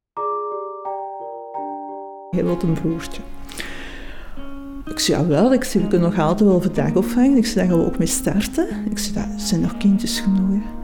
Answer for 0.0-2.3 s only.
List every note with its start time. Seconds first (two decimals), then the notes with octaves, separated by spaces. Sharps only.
0.17 F4 G#4 D5 A#5 D6
0.51 G4 D5
0.85 G4 D5 G5 A#5
1.20 F4 A#4 D5
1.54 D4 G4 D5 G5 A#5
1.89 G4 D5